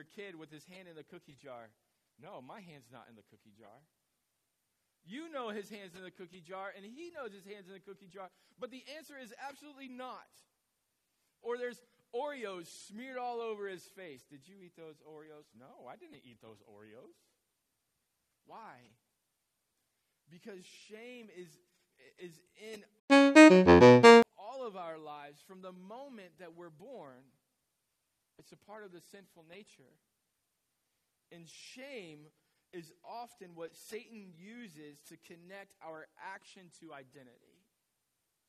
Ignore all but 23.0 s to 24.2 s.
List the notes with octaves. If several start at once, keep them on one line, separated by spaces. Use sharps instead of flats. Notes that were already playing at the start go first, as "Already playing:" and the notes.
C#4
D#4
F#3
F2
B2
A#3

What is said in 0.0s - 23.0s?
kid with his hand in the cookie jar. No, my hand's not in the cookie jar. You know his hands in the cookie jar, and he knows his hands in the cookie jar. But the answer is absolutely not. Or there's Oreos smeared all over his face. Did you eat those Oreos? No, I didn't eat those Oreos. Why? Because shame is, is in